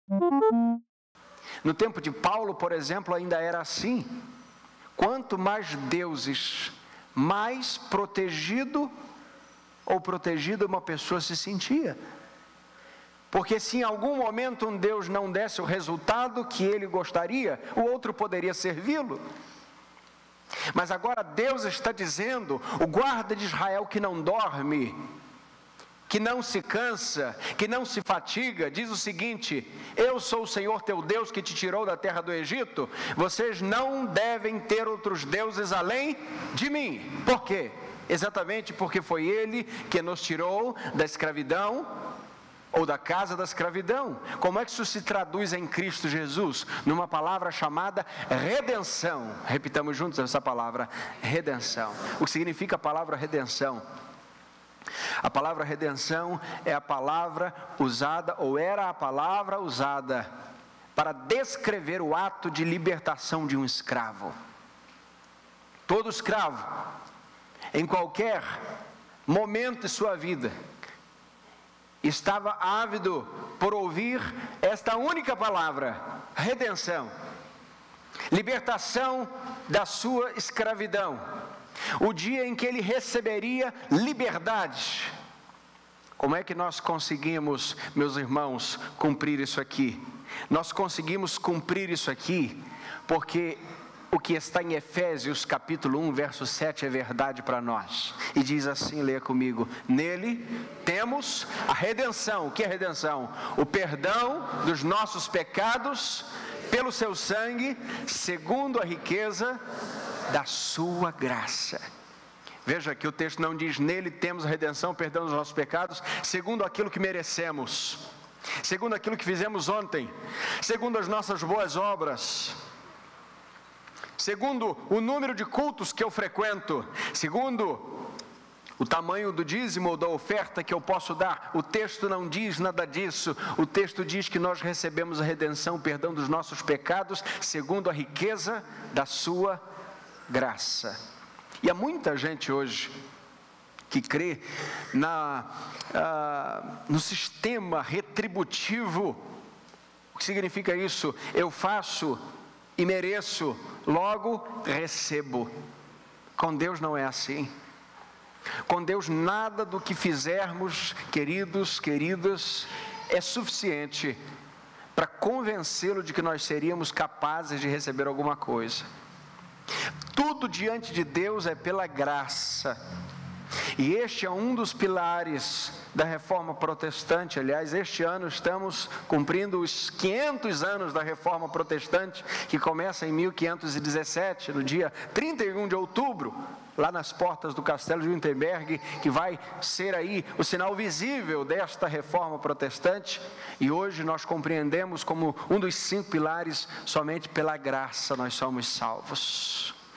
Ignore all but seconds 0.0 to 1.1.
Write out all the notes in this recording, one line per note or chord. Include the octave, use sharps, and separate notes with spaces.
G3
F4
C#4
A4
A#3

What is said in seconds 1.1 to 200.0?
No tempo de Paulo, por exemplo, ainda era assim. Quanto mais deuses, mais protegido ou protegida uma pessoa se sentia. Porque se em algum momento um Deus não desse o resultado que ele gostaria, o outro poderia servi-lo. Mas agora Deus está dizendo: o guarda de Israel que não dorme, que não se cansa, que não se fatiga, diz o seguinte: Eu sou o Senhor teu Deus que te tirou da terra do Egito. Vocês não devem ter outros deuses além de mim. Por quê? Exatamente porque foi Ele que nos tirou da escravidão ou da casa da escravidão. Como é que isso se traduz em Cristo Jesus? Numa palavra chamada redenção. Repitamos juntos essa palavra, redenção. O que significa a palavra redenção? A palavra redenção é a palavra usada, ou era a palavra usada, para descrever o ato de libertação de um escravo. Todo escravo, em qualquer momento de sua vida, estava ávido por ouvir esta única palavra: redenção, libertação da sua escravidão, o dia em que ele receberia liberdade. Como é que nós conseguimos, meus irmãos, cumprir isso aqui? Nós conseguimos cumprir isso aqui porque o que está em Efésios capítulo 1, verso 7 é verdade para nós. E diz assim, leia comigo: Nele temos a redenção. O que é redenção? O perdão dos nossos pecados pelo seu sangue, segundo a riqueza da sua graça. Veja que o texto não diz nele temos a redenção, perdão dos nossos pecados, segundo aquilo que merecemos, segundo aquilo que fizemos ontem, segundo as nossas boas obras segundo o número de cultos que eu frequento, segundo o tamanho do dízimo ou da oferta que eu posso dar. O texto não diz nada disso. O texto diz que nós recebemos a redenção, o perdão dos nossos pecados, segundo a riqueza da sua graça. E há muita gente hoje que crê na, ah, no sistema retributivo. O que significa isso? Eu faço e mereço, logo recebo. Com Deus não é assim. Com Deus, nada do que fizermos, queridos, queridas, é suficiente para convencê-lo de que nós seríamos capazes de receber alguma coisa. Tudo diante de Deus é pela graça. E este é um dos pilares da reforma protestante. Aliás, este ano estamos cumprindo os 500 anos da reforma protestante, que começa em 1517, no dia 31 de outubro, lá nas portas do castelo de Wittenberg, que vai ser aí o sinal visível desta reforma protestante. E hoje nós compreendemos como um dos cinco pilares, somente pela graça nós somos salvos.